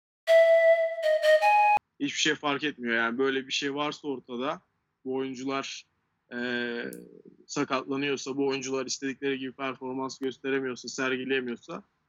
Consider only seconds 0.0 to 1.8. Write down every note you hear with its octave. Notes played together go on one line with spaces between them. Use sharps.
E5
D#5
D#5
G#5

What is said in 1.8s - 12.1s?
hiçbir şey fark etmiyor. Yani böyle bir şey varsa ortada bu oyuncular e, sakatlanıyorsa, bu oyuncular istedikleri gibi performans gösteremiyorsa, sergileyemiyorsa